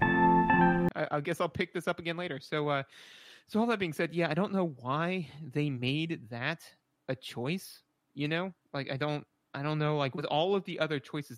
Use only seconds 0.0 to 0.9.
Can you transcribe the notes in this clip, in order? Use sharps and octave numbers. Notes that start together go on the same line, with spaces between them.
F3 A3 C4 A5
F3 C4 A5
G5